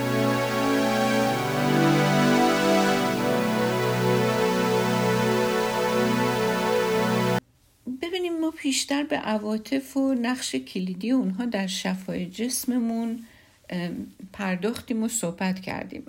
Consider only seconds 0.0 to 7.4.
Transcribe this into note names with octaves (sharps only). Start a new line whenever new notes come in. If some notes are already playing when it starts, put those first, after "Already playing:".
Already playing: B2 A3 C#4 C#5
G5
D3 G3 B3 E4 F#5
F#5
E5
D5
B2 F#3 A3 B4
A4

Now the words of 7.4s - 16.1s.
ببینیم ما پیشتر به عواطف و نقش کلیدی اونها در شفای جسممون پرداختیم و صحبت کردیم.